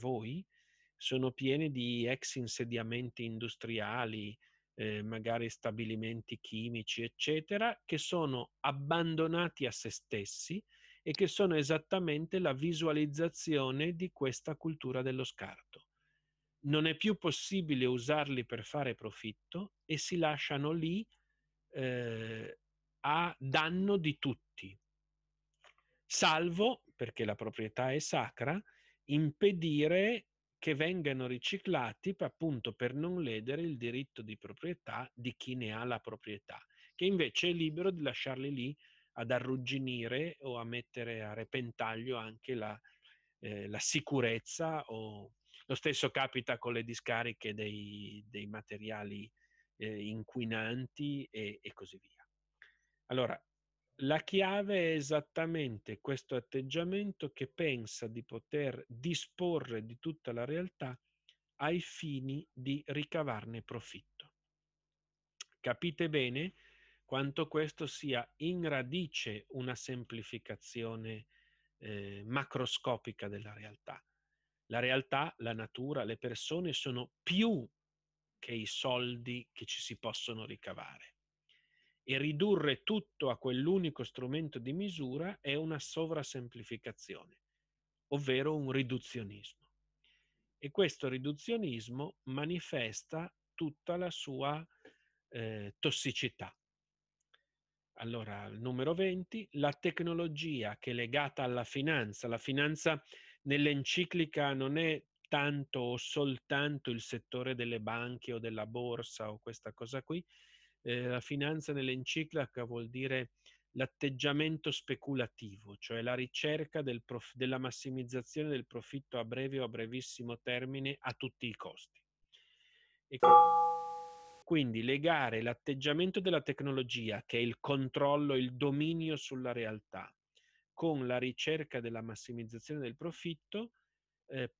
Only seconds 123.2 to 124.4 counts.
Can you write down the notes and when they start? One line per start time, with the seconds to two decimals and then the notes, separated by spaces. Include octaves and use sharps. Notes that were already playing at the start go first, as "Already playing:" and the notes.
123.23 B4 G#5 D6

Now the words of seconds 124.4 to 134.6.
quindi legare l'atteggiamento della tecnologia, che è il controllo, il dominio sulla realtà, con la ricerca della massimizzazione del profitto, eh,